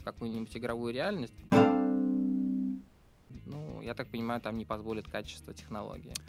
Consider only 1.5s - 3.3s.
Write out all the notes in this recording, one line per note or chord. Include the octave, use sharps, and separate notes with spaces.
G3 C4 D4 A4 C5 F5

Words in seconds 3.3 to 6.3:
ну, я так понимаю, там не позволит качество технологии.